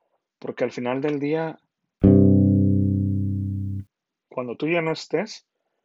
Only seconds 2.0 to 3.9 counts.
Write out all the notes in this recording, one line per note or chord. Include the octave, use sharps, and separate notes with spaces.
G2 C3